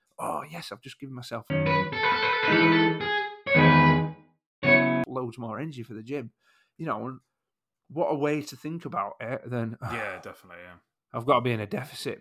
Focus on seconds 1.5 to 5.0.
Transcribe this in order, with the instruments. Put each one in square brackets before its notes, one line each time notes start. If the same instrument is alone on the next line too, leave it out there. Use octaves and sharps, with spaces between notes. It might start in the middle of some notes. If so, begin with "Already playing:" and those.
Already playing: [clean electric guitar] F#2 D#3 F#3 C#4
[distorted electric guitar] B4
A4
B4
A4
B4
A4
B4
[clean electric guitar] E3 G#3 D#4 [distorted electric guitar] A4
[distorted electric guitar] B4
A4
G#4
C#5
[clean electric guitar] E2 D#3 G#3 D#4 G#4 [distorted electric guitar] B4
[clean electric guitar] C#3 F#3 B3 E4 [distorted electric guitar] C#5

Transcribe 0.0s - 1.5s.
oh, yes, I've just given myself